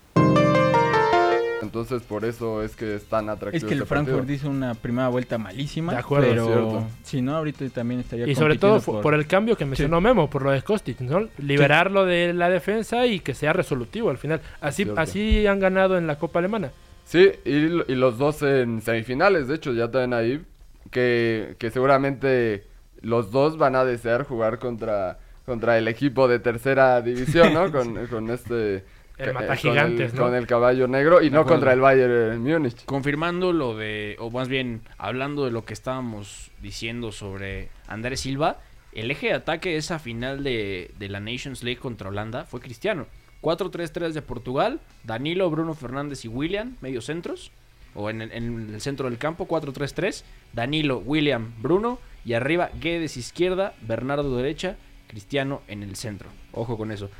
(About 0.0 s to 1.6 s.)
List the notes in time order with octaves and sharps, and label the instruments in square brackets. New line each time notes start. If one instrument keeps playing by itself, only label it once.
[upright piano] F2 C3 D#3 G3 [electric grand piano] C5 C6
[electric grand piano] D5 D6
C5 C6
A#4 A#5
A4 A5
F4 F5
A#4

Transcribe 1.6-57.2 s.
Entonces, por eso es que es tan atractivo. Es que el este partido. Frankfurt hizo una primera vuelta malísima. De acuerdo. pero si no, ahorita también estaría Y sobre todo por... el cambio que mencionó Memo, por lo de Kostic, ¿no? Liberarlo de la defensa y que sea resolutivo al final. Así, Cierto. así han ganado en la Copa Alemana. Sí, y, y los dos en semifinales, de hecho, ya están ahí. Que, que seguramente los dos van a desear jugar contra, contra el equipo de tercera división, ¿no? Con, con este. El eh, matagigantes, con el, ¿no? con el caballo negro y no acuerdo. contra el Bayern Múnich. Confirmando lo de, o más bien hablando de lo que estábamos diciendo sobre Andrés Silva, el eje de ataque de esa final de, de la Nations League contra Holanda fue Cristiano. 4-3-3 de Portugal, Danilo, Bruno Fernández y William, medio centros, o en el, en el centro del campo, 4-3-3, Danilo, William, Bruno, y arriba Guedes izquierda, Bernardo derecha, Cristiano en el centro. Ojo con eso.